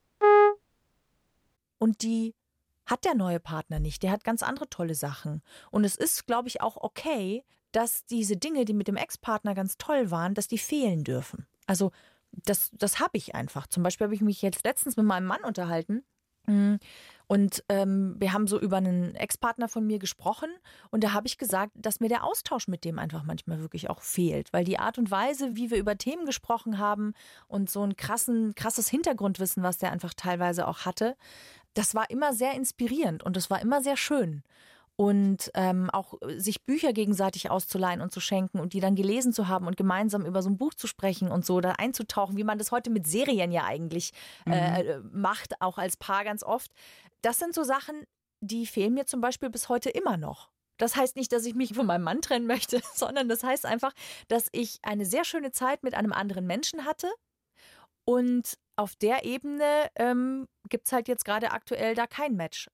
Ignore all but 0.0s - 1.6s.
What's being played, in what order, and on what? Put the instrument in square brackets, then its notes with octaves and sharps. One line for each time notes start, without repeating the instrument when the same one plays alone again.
[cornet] G#4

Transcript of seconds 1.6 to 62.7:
Und die hat der neue Partner nicht. Der hat ganz andere tolle Sachen. Und es ist, glaube ich, auch okay, dass diese Dinge, die mit dem Ex-Partner ganz toll waren, dass die fehlen dürfen. Also das, das habe ich einfach. Zum Beispiel habe ich mich jetzt letztens mit meinem Mann unterhalten Mhm. Und ähm, wir haben so über einen Ex-Partner von mir gesprochen und da habe ich gesagt, dass mir der Austausch mit dem einfach manchmal wirklich auch fehlt, weil die Art und Weise, wie wir über Themen gesprochen haben und so ein krassen, krasses Hintergrundwissen, was der einfach teilweise auch hatte, das war immer sehr inspirierend und das war immer sehr schön und ähm, auch äh, sich Bücher gegenseitig auszuleihen und zu schenken und die dann gelesen zu haben und gemeinsam über so ein Buch zu sprechen und so da einzutauchen, wie man das heute mit Serien ja eigentlich äh, mhm. äh, macht, auch als Paar ganz oft. Das sind so Sachen, die fehlen mir zum Beispiel bis heute immer noch. Das heißt nicht, dass ich mich von meinem Mann trennen möchte, sondern das heißt einfach, dass ich eine sehr schöne Zeit mit einem anderen Menschen hatte und auf der Ebene ähm, gibt es halt jetzt gerade aktuell da kein Match.